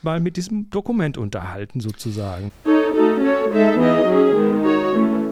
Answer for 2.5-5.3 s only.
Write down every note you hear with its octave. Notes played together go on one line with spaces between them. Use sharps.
D#4 A4 C#5
A3 D#4 F#4 A4
C#4 F#4 A4 C#5
G#3 D#4 A4 E5
E3 B3 D#4 G#4 D#5
F#3 C#4 G#4
D#3 G#3 B3
D#4 F#4 C#5
E3 A3 C#4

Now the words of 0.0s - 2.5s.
mal mit diesem Dokument unterhalten, sozusagen.